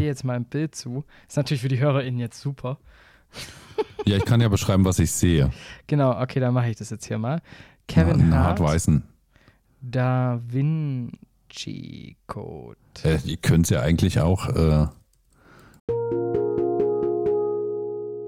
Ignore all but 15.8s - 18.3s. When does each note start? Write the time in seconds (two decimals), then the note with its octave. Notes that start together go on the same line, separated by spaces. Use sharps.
15.89 A#2 A#4
16.12 C#4 F4
16.35 A#2 G#4
16.57 C#4 F4
16.80 F4 G#4
17.03 F4
17.26 F4 G#4